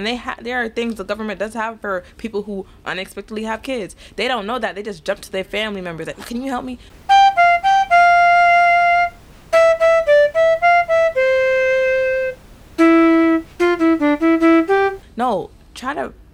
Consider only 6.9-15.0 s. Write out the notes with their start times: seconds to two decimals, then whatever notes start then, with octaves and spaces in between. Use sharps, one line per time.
7.09 G5
7.37 F5
7.63 G5
7.90 F5
9.53 E5
9.80 E5
10.07 D5
10.35 E5
10.62 F5
10.88 E5
11.16 C5
12.78 E4
13.60 F4
13.79 E4
14.00 D4
14.21 E4
14.41 E4
14.68 G4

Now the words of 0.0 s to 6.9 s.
They have there are things the government does have for people who unexpectedly have kids. They don't know that. They just jump to their family members. Like, can you help me?